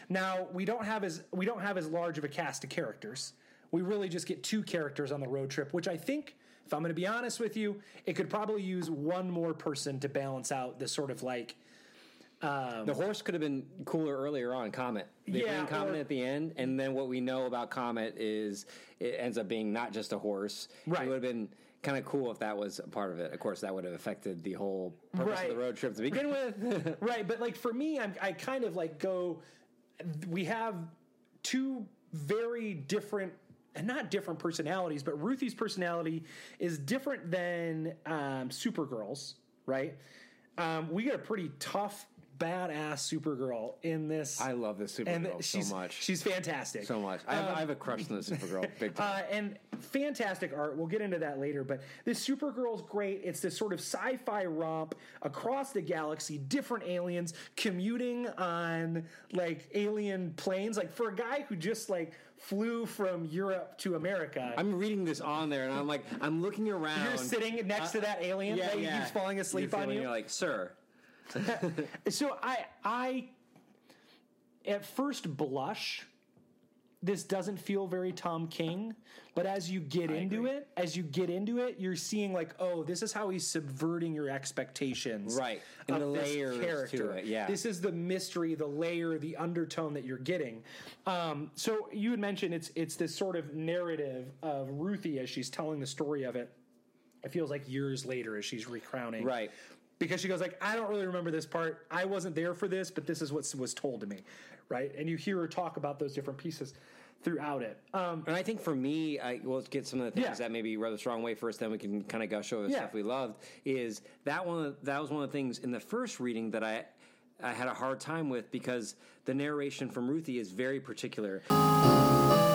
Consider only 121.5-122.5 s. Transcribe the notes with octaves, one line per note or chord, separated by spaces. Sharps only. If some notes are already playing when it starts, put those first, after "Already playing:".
Already playing: F#2 D#3 G#3 C4 G#4
C#2 C3 F3 A3 D4
E3 G#3 D5